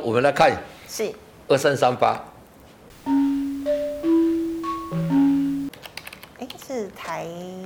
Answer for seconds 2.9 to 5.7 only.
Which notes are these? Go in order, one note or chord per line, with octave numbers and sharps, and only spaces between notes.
C#4
D5
E4
C#6
E3
C#4